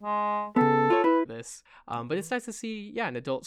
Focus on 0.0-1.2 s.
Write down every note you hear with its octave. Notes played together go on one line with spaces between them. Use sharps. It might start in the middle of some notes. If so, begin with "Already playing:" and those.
G#3
C#3 B3 A4
F4 C#5
E4 B4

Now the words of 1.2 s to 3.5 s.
this. Um, but it's nice to see yeah an adult